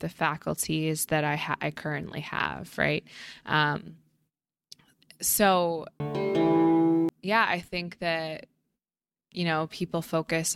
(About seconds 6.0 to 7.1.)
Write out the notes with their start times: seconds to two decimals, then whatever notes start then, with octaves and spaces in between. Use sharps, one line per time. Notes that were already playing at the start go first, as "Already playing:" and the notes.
Already playing: D3 A3
6.15 G3
6.35 E3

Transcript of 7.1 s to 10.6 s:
yeah, I think that you know people focus